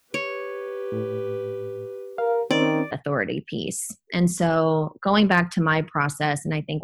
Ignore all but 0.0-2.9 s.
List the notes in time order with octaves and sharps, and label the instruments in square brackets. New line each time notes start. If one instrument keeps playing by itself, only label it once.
[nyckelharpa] G4 B4 [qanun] C#5
[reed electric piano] A2
[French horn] A#4 [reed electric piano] F5
[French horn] D#3 [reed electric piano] C4 C#4 [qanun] D5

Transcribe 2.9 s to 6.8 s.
authority piece. And so going back to my process and I think